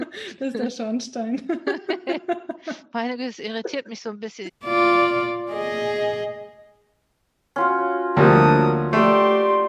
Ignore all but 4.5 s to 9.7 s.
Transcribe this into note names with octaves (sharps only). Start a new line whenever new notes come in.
F4 D5
G#4 D#5
C#4 F4 F#4
D2 C3 F3 G3 A#3 D4 A5 D#6
A3 G4 D5 C6